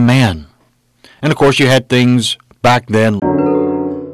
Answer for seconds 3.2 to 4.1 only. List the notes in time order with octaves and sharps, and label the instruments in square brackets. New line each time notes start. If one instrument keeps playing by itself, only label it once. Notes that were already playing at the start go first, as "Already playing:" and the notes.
[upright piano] F#2 D3 F#3 C#4 [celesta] D5
[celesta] B4
A4
G4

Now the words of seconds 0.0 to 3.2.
man? And of course, you had things back then